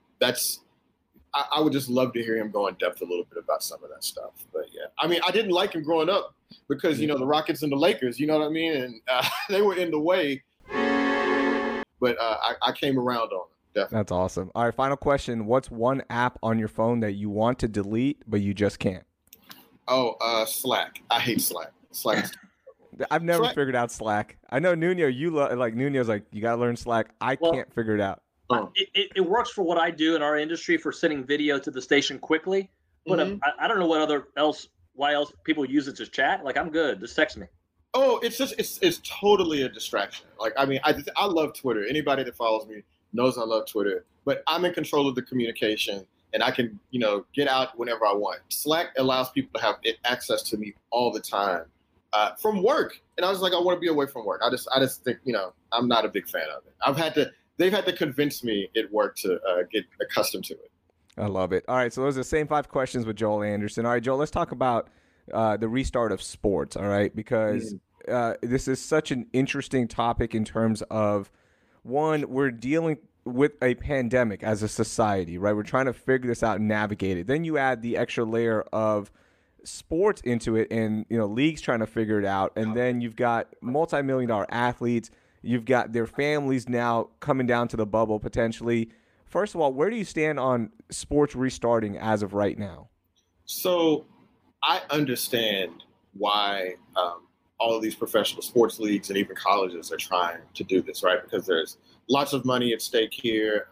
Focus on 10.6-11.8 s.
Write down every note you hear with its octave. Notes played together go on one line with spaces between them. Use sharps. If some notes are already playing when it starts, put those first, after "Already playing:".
A#3 C#4 F#4 G#4 A4 C5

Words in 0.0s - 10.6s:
that's, I, I, would just love to hear him go in depth a little bit about some of that stuff. But yeah, I mean, I didn't like him growing up because you know the Rockets and the Lakers, you know what I mean, and uh, they were in the way.